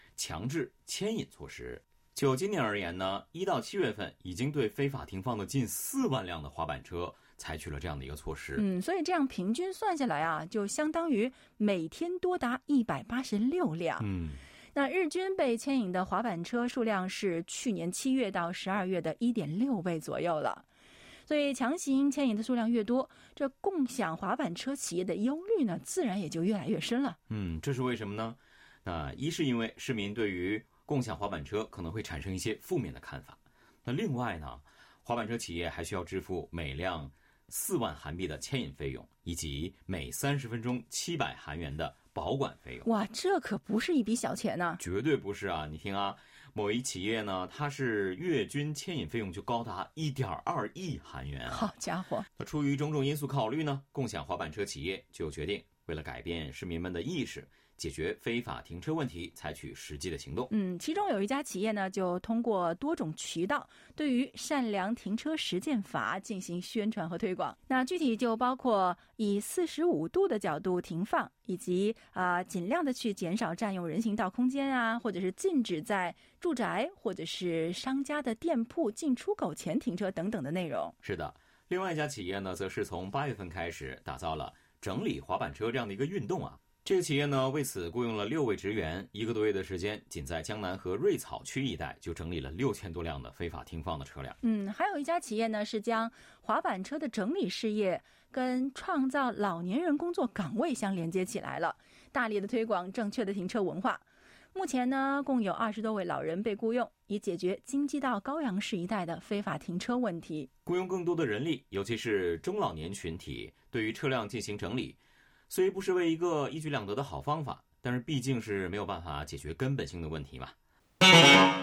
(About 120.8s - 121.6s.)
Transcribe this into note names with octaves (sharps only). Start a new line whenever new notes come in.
F#3
E3
C#3
F#2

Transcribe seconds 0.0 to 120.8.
强制牵引措施。就今年而言呢，一到七月份已经对非法停放的近四万辆的滑板车采取了这样的一个措施。嗯，所以这样平均算下来啊，就相当于每天多达一百八十六辆。嗯，那日均被牵引的滑板车数量是去年七月到十二月的一点六倍左右了。所以强行牵引的数量越多，这共享滑板车企业的忧虑呢，自然也就越来越深了。嗯，这是为什么呢？那一是因为市民对于共享滑板车可能会产生一些负面的看法。那另外呢，滑板车企业还需要支付每辆四万韩币的牵引费用，以及每三十分钟七百韩元的保管费用。哇，这可不是一笔小钱呢！绝对不是啊！你听啊，某一企业呢，它是月均牵引费用就高达一点二亿韩元啊！好家伙！那出于种种因素考虑呢，共享滑板车企业就决定，为了改变市民们的意识。解决非法停车问题，采取实际的行动。嗯，其中有一家企业呢，就通过多种渠道，对于善良停车实践法进行宣传和推广。那具体就包括以四十五度的角度停放，以及啊尽量的去减少占用人行道空间啊，或者是禁止在住宅或者是商家的店铺进出口前停车等等的内容。是的，另外一家企业呢，则是从八月份开始打造了整理滑板车这样的一个运动啊。这个企业呢，为此雇佣了六位职员，一个多月的时间，仅在江南和瑞草区一带就整理了六千多辆的非法停放的车辆。嗯，还有一家企业呢，是将滑板车的整理事业跟创造老年人工作岗位相连接起来了，大力的推广正确的停车文化。目前呢，共有二十多位老人被雇佣，以解决京畿道高阳市一带的非法停车问题。雇佣更多的人力，尤其是中老年群体，对于车辆进行整理。虽不是为一个一举两得的好方法，但是毕竟是没有办法解决根本性的问题嘛。